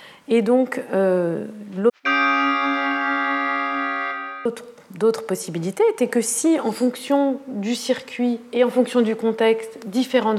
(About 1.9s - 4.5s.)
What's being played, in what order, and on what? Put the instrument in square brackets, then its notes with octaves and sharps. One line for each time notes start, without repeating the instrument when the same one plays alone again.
[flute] C#4 [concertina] G4 C#5 F5 [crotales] D#6 G6 D7